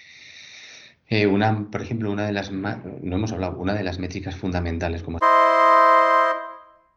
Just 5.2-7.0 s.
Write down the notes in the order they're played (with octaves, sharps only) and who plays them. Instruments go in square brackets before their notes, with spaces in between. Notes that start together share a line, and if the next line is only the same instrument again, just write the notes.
[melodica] E4 C5 D#5 C6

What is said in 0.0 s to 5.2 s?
Eh, una, por ejemplo, una de las no hemos hablado, una de las métricas fundamentales, como